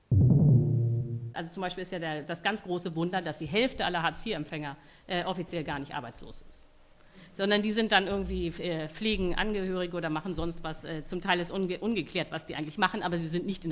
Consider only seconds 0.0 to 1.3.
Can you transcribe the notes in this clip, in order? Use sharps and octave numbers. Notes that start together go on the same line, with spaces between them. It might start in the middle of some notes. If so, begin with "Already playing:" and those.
F#2
A#2
C#3
D3
A#2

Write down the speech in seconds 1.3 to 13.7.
Also zum Beispiel ist ja der, das ganz große Wunder, dass die Hälfte aller Hartz-IV-Empfänger äh, offiziell gar nicht arbeitslos ist. Sondern die sind dann irgendwie, äh, pflegen Angehörige oder machen sonst was. Äh, zum Teil ist unge ungeklärt, was die eigentlich machen, aber sie sind nicht in